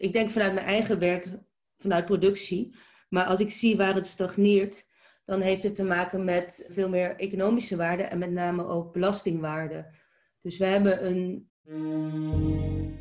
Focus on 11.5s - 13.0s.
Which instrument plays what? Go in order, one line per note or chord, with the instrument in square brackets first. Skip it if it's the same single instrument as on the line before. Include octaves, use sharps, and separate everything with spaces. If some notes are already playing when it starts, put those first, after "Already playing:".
[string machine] D#3 D#4
[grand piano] F#1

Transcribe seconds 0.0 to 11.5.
ik denk vanuit mijn eigen werk, vanuit productie. Maar als ik zie waar het stagneert, dan heeft het te maken met veel meer economische waarden en met name ook belastingwaarden. Dus we hebben een